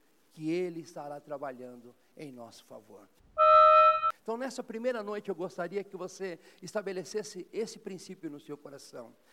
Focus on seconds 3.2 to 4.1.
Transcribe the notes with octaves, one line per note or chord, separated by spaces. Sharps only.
D#5 E6